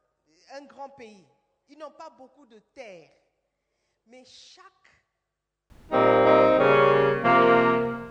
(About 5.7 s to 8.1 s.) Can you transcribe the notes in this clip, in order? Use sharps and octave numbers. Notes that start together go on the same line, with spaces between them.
A#2 G3 A#3 C4 D#4
C4 D#4
C#3 G3 A#3 C#4
C3 F3 A#3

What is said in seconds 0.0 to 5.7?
un grand pays. Ils n'ont pas beaucoup de terre. Mais chaque